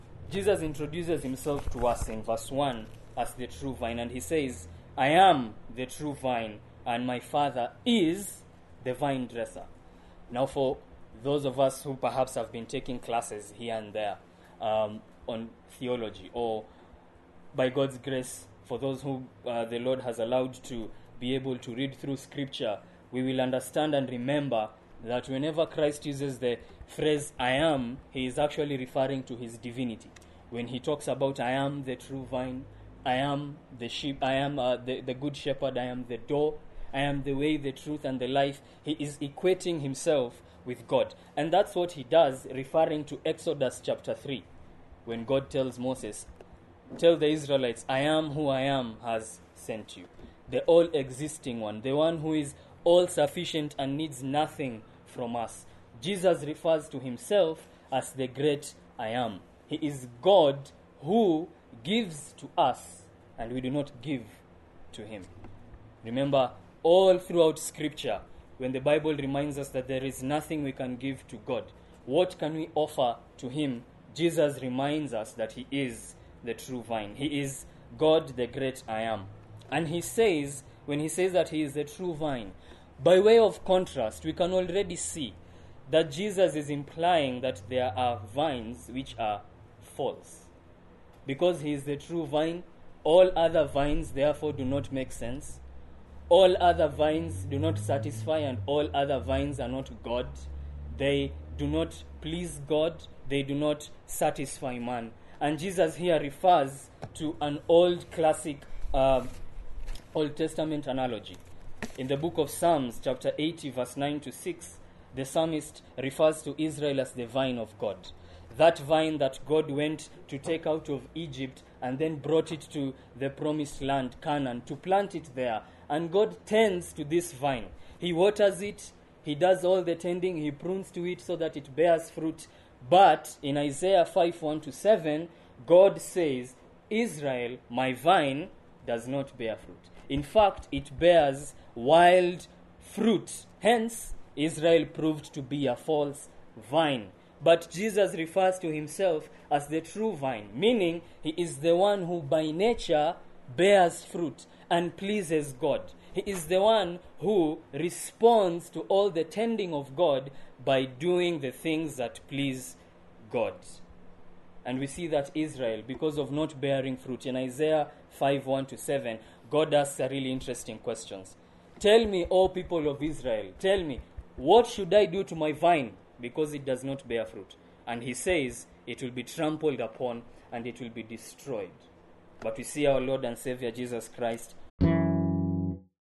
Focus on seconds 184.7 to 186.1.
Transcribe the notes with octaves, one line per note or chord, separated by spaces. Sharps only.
F#2 E3